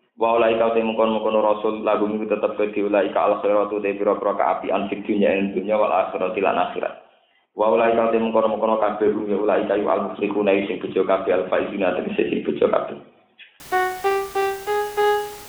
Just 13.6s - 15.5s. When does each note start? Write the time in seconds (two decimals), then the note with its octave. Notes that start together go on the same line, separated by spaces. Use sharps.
13.72 F#4
14.04 G4
14.35 G4
14.67 G#4
14.97 G#4